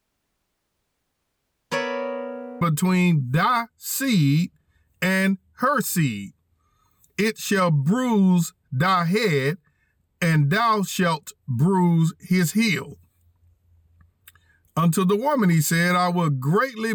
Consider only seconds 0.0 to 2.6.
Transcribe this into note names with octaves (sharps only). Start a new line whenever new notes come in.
B3 A#4 C#5 D5 E5